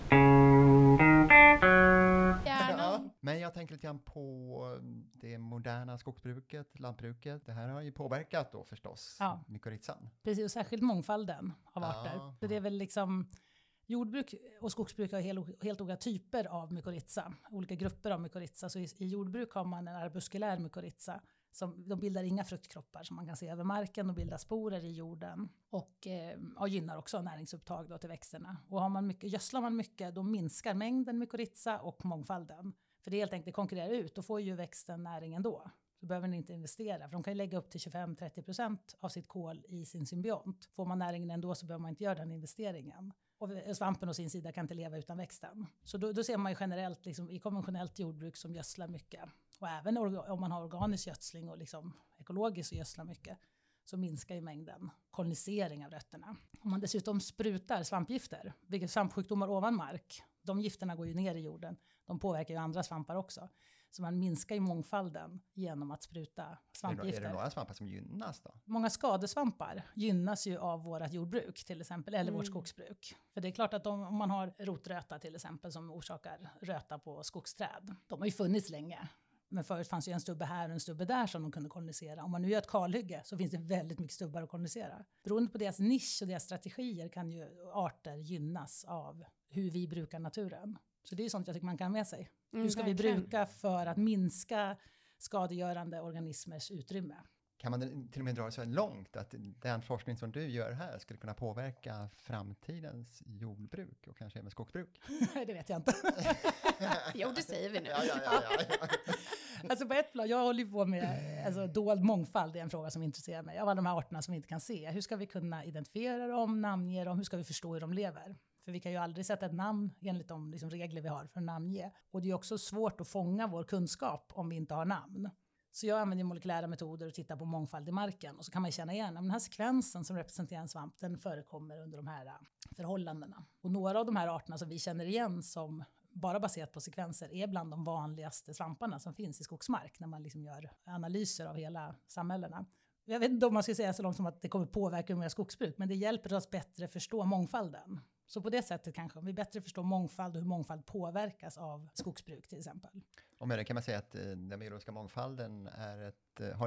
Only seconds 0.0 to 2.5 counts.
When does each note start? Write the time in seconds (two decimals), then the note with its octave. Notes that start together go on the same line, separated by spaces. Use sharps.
0.12 C#3
0.99 D#3
1.30 D4
1.62 F#3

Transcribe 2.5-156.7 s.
Ja, men jag tänker lite grann på det moderna skogsbruket, lantbruket. Det här har ju påverkat då förstås Ja. mykorrhizan. Precis, och särskilt mångfalden av Ja. arter. Så det är väl liksom, jordbruk och skogsbruk har helt, helt olika typer av mykorrhiza, olika grupper av mykorrhiza. Så i, i jordbruk har man en arbuskulär mykorrhiza Som, de bildar inga fruktkroppar som man kan se över marken, de bildar sporer i jorden och, eh, och gynnar också näringsupptag då till växterna. Och har man mycket, gödslar man mycket då minskar mängden mykorrhiza och mångfalden. För det helt enkelt konkurrerar ut, då får ju växten näring ändå. Så behöver den inte investera, för de kan ju lägga upp till 25-30% av sitt kol i sin symbiont. Får man näringen ändå så behöver man inte göra den investeringen. Och svampen å sin sida kan inte leva utan växten. Så då, då ser man ju generellt liksom, i konventionellt jordbruk som gödslar mycket och även om man har organisk gödsling och liksom ekologiskt och gödslar mycket så minskar ju mängden kolonisering av rötterna. Om man dessutom sprutar svampgifter, vilket svampsjukdomar ovan mark, de gifterna går ju ner i jorden. De påverkar ju andra svampar också. Så man minskar ju mångfalden genom att spruta svampgifter. Är det några svampar som gynnas då? Många skadesvampar gynnas ju av vårt jordbruk till exempel, eller mm. vårt skogsbruk. För det är klart att om man har rotröta till exempel som orsakar röta på skogsträd, de har ju funnits länge. Men förut fanns ju en stubbe här och en stubbe där som de kunde kolonisera. Om man nu gör ett kalhygge så finns det väldigt mycket stubbar att kolonisera. Beroende på deras nisch och deras strategier kan ju arter gynnas av hur vi brukar naturen. Så det är sånt jag tycker man kan ha med sig. Mm, hur ska verkligen. vi bruka för att minska skadegörande organismers utrymme? Kan man till och med dra det så långt att den forskning som du gör här skulle kunna påverka framtidens jordbruk och kanske även skogsbruk? det vet jag inte. jo, det säger vi nu. Ja, ja, ja, alltså på ett plan, jag håller på med alltså, dold mångfald, det är en fråga som intresserar mig, av alla de här arterna som vi inte kan se. Hur ska vi kunna identifiera dem, namnge dem, hur ska vi förstå hur de lever? För vi kan ju aldrig sätta ett namn enligt de liksom, regler vi har för att namnge. Och det är också svårt att fånga vår kunskap om vi inte har namn. Så jag använder molekylära metoder och tittar på mångfald i marken och så kan man känna igen att den här sekvensen som representerar en svamp den förekommer under de här äh, förhållandena. Och några av de här arterna som vi känner igen som bara baserat på sekvenser är bland de vanligaste svamparna som finns i skogsmark när man liksom gör analyser av hela samhällena. Jag vet inte om man ska säga så långt som att det kommer påverka hur man gör skogsbruk, men det hjälper oss bättre förstå mångfalden. Så på det sättet kanske vi bättre förstår mångfald och hur mångfald påverkas av skogsbruk till exempel. Och med det kan man säga att eh, den biologiska mångfalden är ett, eh, har